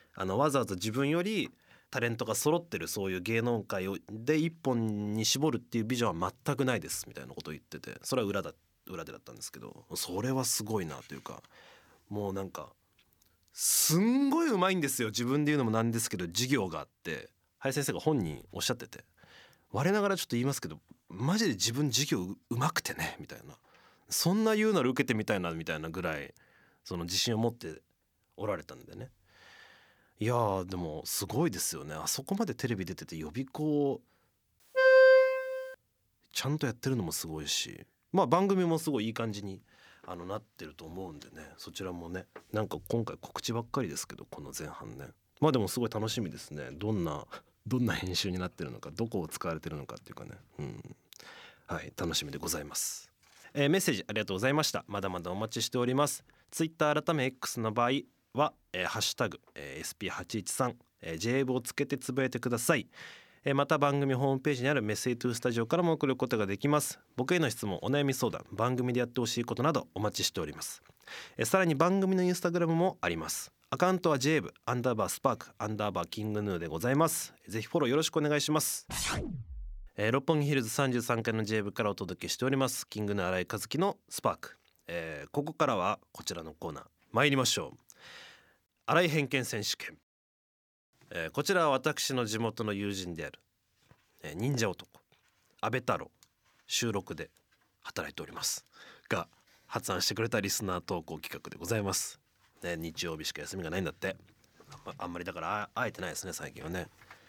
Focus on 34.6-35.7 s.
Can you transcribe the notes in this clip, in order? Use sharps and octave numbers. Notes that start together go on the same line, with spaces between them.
C5